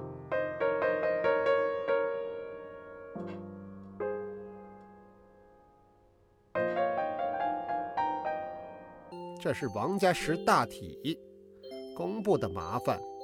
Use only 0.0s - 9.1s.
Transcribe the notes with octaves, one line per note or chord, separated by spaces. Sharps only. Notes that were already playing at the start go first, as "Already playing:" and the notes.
Already playing: F2 C3 D#3
C5 D#5
A#4 C#5
C5 D#5
C5 D#5
A#4 C#5
A#4 C#5
A#4 C#5
G2 F3
G#4 C5
A#2 F3 C5 D#5
C#5 F5
D#5 G5
C#5 F5
G5
F5 G#5
F5 G#5
G5 A#5
D#5 G5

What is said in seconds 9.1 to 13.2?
这是王家识大体，工部的麻烦，